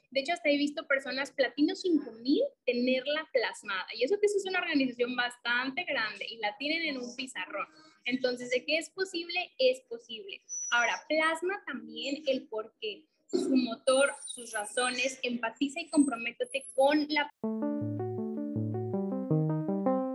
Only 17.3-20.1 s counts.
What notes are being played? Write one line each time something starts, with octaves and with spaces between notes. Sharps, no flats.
A3
D4
A2
F#4
A3
D4
A2
F#4
G3
C4
D#3
D#4
G3
C4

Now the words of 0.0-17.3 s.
De hecho, hasta he visto personas Platino 5000 tenerla plasmada. Y eso que es una organización bastante grande y la tienen en un pizarrón. Entonces, ¿de qué es posible? Es posible. Ahora, plasma también el por qué su motor, sus razones, empatiza y comprométete con la